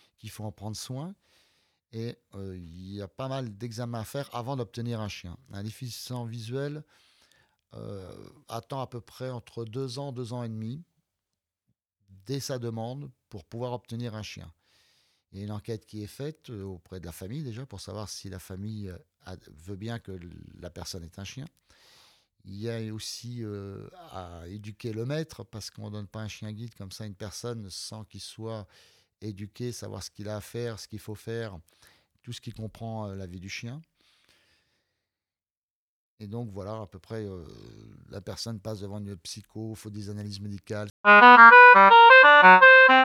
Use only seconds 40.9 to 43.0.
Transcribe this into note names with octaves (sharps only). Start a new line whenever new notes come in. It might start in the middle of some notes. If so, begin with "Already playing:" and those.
G#3
B3
A#3
B4
G3
A#4
C5
D4
F#3
C5
C4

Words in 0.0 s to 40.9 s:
qu'il faut en prendre soin. Et euh, il y a pas mal d'examens à faire avant d'obtenir un chien. Un déficient visuel euh, attend à peu près entre deux ans, deux ans et demi dès sa demande pour pouvoir obtenir un chien. Il y a une enquête qui est faite euh, auprès de la famille déjà pour savoir si la famille euh, veut bien que la personne ait un chien. Il y a aussi euh, à éduquer le maître parce qu'on ne donne pas un chien guide comme ça à une personne sans qu'il soit éduqué, savoir ce qu'il a à faire, ce qu'il faut faire, tout ce qui comprend la vie du chien. Et donc voilà, à peu près, la personne passe devant une psycho, il faut des analyses médicales.